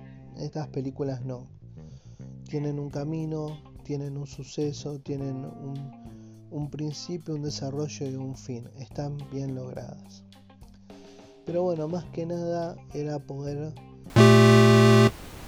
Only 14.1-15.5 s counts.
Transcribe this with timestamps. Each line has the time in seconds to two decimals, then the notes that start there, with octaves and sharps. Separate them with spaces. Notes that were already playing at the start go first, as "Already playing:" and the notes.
14.16 A#2 A3 G4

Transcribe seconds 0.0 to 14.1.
Estas películas no. Tienen un camino, tienen un suceso, tienen un, un principio, un desarrollo y un fin. Están bien logradas. Pero bueno, más que nada era poder